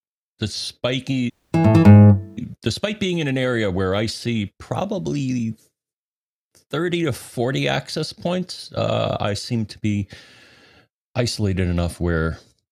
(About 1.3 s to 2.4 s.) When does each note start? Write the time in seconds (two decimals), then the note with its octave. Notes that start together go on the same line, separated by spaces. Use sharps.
1.54 E3
1.64 A2
1.75 E3
1.85 G#2